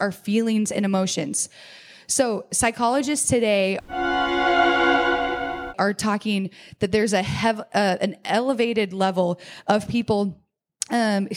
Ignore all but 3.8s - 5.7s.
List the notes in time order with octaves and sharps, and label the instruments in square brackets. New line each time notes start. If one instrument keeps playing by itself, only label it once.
[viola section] C#4 F4 B4 F5 F#5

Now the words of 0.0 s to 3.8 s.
our feelings and emotions. So psychologists today